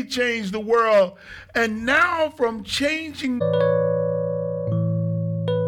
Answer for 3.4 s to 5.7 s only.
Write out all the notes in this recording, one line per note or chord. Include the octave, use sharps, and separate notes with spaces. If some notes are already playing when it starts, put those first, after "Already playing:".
Already playing: A2 E3 B4 C#5 D5
B4
C#5
A2 E3
B4